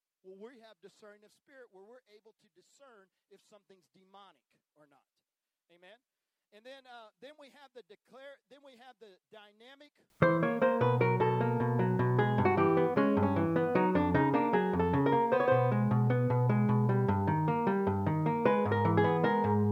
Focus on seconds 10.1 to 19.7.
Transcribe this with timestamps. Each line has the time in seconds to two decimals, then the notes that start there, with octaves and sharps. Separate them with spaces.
10.22 E3 C5
10.43 A#3 C#5
10.62 A#3 C5
10.81 B2 B4
11.01 F#3 A#4
11.20 B2 A4
11.41 A#3
11.60 B2
11.79 F#3
11.99 B2
12.18 G#3 G#4
12.38 G2
12.45 F#4
12.57 E3 G4
12.77 B3
12.97 G#3 C#4
13.17 G2
13.23 C#4
13.36 E3
13.56 B3
13.75 F#3 D#4
13.95 F2 D4
14.14 C#3 D#4
14.34 A#3 D4
14.53 F#3 G#4
14.73 F2
14.79 A4
14.93 C#3
15.06 A#4
15.12 A#3
15.32 B3 C5
15.40 C#5
15.48 B2 C5
15.72 G#3
15.91 B2
16.10 B3
16.30 B2
16.49 G#3
16.69 B2
16.89 G3
17.08 G2
17.27 D#3
17.48 A#3
17.67 G3
17.87 G2
18.06 D#3
18.26 A#3
18.45 G#3 B4
18.65 G#2
18.72 A#4
18.85 E3
18.97 G#4
19.04 B3
19.24 G#3 A#4
19.44 G#2